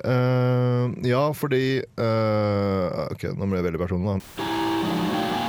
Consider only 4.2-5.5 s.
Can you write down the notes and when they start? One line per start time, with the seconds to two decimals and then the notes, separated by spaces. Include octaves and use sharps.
4.39 E4 G4 G#5 A#5
4.83 F3 F#3 G#3 D4 D#4
5.10 F#3 A3 D5 F5 G5
5.30 A#3 G4 A#4 F5 G#5